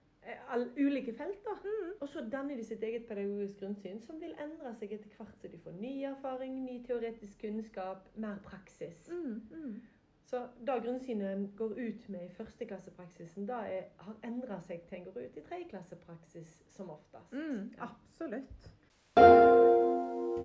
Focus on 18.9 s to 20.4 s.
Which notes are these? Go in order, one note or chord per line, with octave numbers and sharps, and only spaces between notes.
C4 F4 A#4 F5